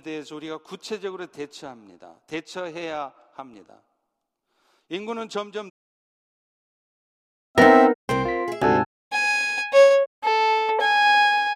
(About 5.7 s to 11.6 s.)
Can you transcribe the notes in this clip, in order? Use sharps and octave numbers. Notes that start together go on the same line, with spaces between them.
B3 C4 D#4 A#4 E5
C2 C4 A#4 C5 G5 C6
F4 B6
G#4 E5
D2 G#2 C3 A4 F#5 G#5
G#5
C#5
A4
G#5